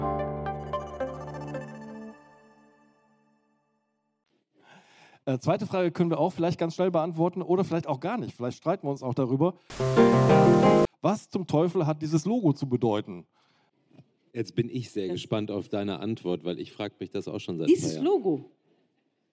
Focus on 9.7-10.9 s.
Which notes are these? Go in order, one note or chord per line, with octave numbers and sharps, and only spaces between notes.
C3
G3 A#3 F4
C3
D#3 G3 C4
A#2
G#3 C4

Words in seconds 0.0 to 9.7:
Äh, zweite Frage können wir auch vielleicht ganz schnell beantworten oder vielleicht auch gar nicht. Vielleicht streiten wir uns auch darüber.